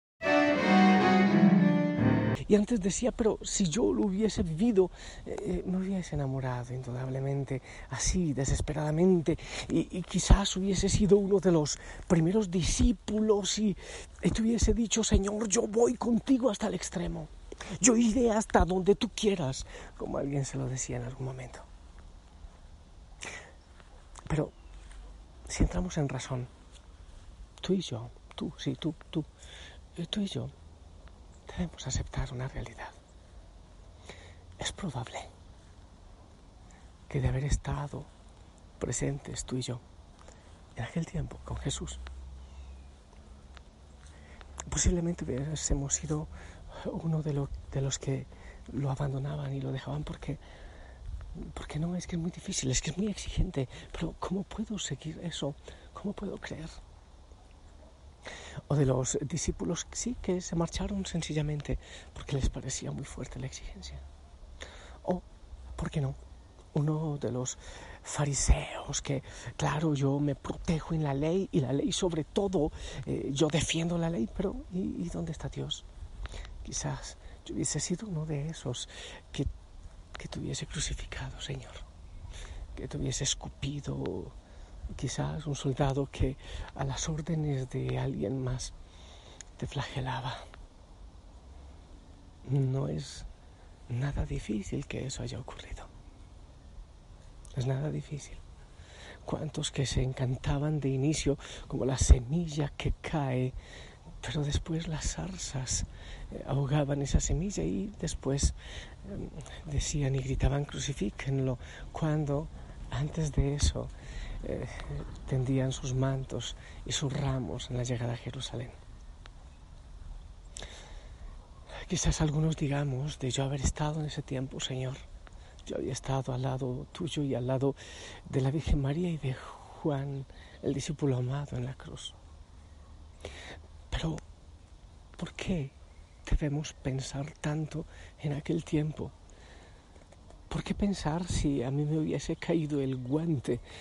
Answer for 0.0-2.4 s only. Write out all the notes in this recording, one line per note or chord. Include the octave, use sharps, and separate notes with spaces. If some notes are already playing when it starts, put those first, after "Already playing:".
D4 D#4 F#4 D5 E5
G3 A#3 D#4 F#4 C5
C3 G3 F#4 G#4
D3 D#3 F3 G3 G#3 E4
D4
D2 A2 C3 D#3 F#3